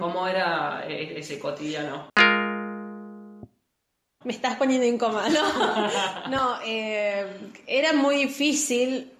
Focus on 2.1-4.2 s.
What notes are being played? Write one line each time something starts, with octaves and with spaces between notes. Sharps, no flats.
G#3 F4 A#4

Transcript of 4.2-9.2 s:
Me estás poniendo incómoda. No, no eh, era muy difícil.